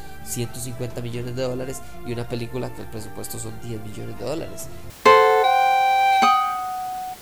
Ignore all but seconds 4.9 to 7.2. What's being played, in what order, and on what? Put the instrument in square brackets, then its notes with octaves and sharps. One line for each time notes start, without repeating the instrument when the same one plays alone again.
[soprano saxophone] A4 [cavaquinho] C5 F#5
[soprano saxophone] G5
[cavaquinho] F#5 D#6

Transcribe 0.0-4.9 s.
150 millones de dólares y una película que el presupuesto son 10 millones de dólares